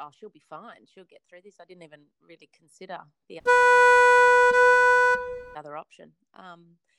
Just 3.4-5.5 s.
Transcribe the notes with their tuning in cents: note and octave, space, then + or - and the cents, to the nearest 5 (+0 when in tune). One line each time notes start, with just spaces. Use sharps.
B4 -5
B4 +5